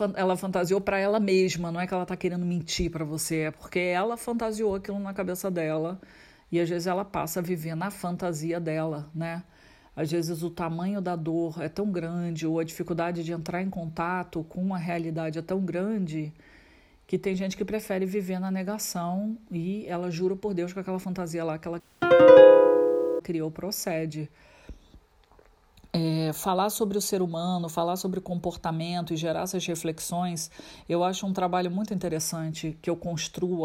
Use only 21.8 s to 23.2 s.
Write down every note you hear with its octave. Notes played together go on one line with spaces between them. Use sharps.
F4
C5
D#4
B4
G#4